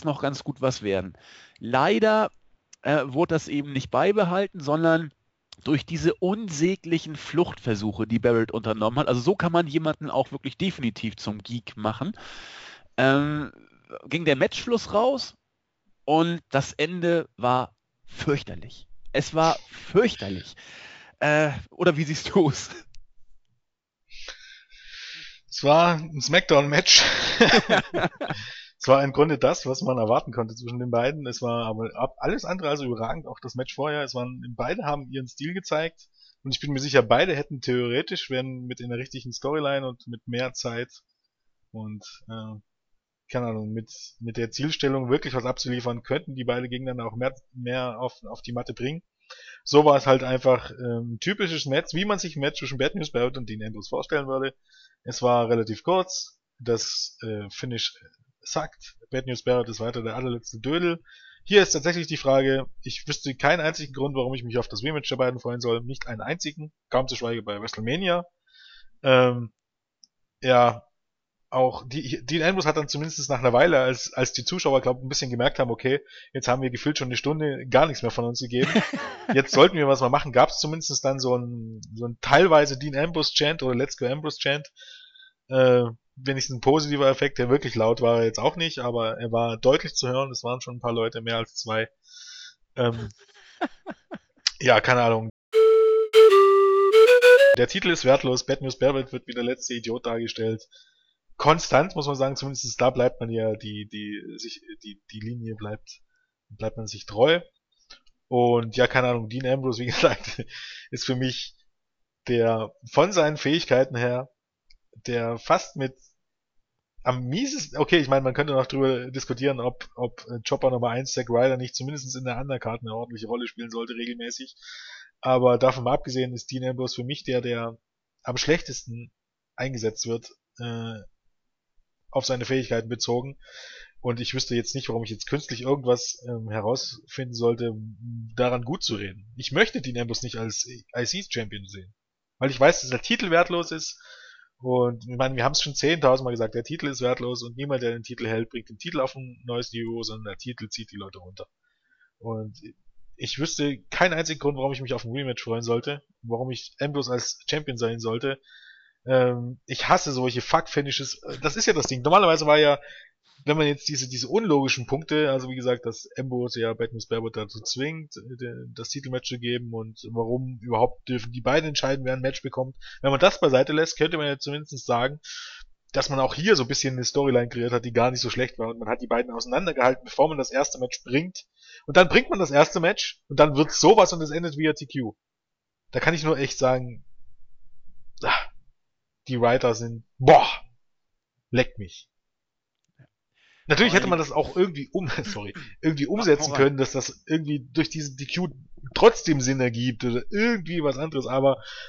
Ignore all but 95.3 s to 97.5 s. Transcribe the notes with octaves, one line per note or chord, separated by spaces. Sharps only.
A4
A4
G4
A4
B4
B4
C#5